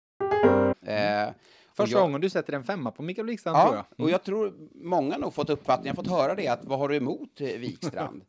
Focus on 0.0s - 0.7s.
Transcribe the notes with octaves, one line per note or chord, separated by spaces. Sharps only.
G4
G#4
G2 G3 C4 A#4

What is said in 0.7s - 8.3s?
Mm. Eh, Första jag... gången du sätter en femma på Mikael Wikstrand ja, tror jag. Mm. och jag tror många nog fått uppfattningen, fått höra det, att vad har du emot eh, Wikstrand?